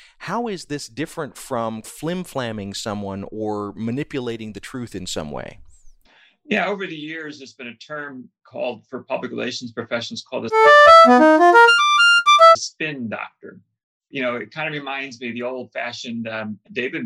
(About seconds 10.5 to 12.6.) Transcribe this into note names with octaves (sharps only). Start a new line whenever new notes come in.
A4
D5
E5
B3
D#4
F4
A#4
F6
D6
F6
D6
E5